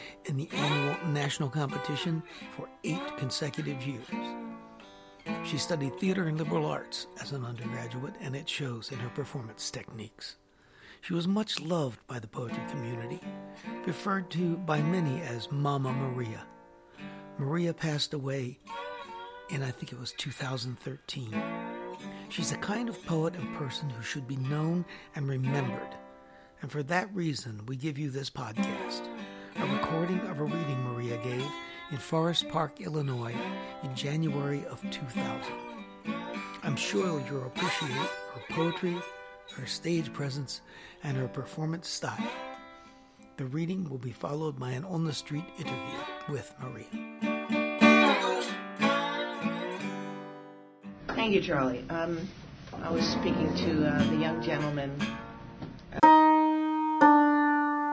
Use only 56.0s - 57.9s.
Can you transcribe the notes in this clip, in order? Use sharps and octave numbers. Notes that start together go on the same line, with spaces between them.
D#4
D4